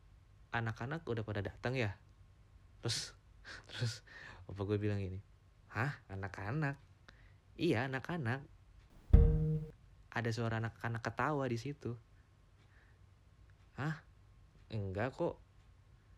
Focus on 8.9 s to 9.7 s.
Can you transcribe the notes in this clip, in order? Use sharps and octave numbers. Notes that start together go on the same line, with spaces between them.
D#3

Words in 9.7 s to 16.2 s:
Ada suara anak-anak ketawa di situ. Hah? Enggak kok.